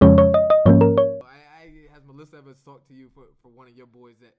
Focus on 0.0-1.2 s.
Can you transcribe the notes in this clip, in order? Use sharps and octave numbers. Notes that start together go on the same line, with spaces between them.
F2 C#3 F3 G#3 C#4 C#5
C#5
D#5
D#5
G#2 F3 A#3 C#4 C#5
A#4
C#5